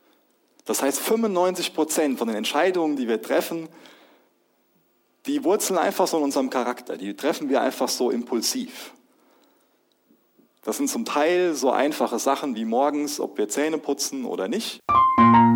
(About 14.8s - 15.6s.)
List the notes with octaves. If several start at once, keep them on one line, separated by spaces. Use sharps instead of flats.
D6
C6
A#2 C6
A#5